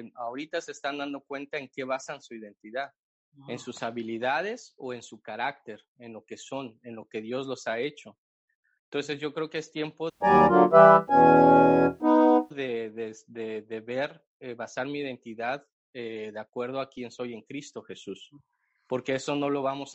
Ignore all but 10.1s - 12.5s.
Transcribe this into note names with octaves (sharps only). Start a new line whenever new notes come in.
D#2 F#3 G3 D5 G#5 A#5
D3 F#3 A#3 F4
E3 G3 G4 B4 E5
E2 B2 C#4 G#5
B3 D#4